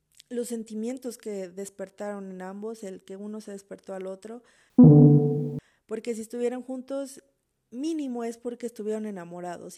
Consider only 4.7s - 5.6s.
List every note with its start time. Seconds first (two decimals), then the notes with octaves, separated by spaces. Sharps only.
4.78 B3
4.83 D#3
4.89 D3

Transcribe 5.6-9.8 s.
porque si estuvieran juntos, mínimo es porque estuvieron enamorados.